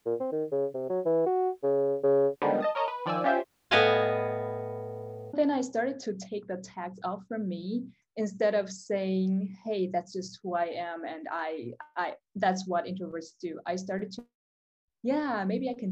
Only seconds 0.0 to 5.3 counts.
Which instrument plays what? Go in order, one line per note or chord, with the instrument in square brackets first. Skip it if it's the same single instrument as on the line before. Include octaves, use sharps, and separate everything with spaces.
[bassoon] A#2
C4
D#3
C#3
C3
F#3
E3
F#4
C#3
C#3
[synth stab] D3 D#3 F3 G3 G#3 B3
D#5 A5 D#6
A#4 C#5 D#5 A5 A#5
B4
D#3 F3 D5 G5 G#5 E6
C#4 F4 G4 C5 E5 G6
[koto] A2 B3 D#5 F5 G#5 A5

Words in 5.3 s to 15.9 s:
then I started to take the tags off from me instead of saying, hey, that's just who I am and I I that's what introverts do. I started to yeah, maybe I can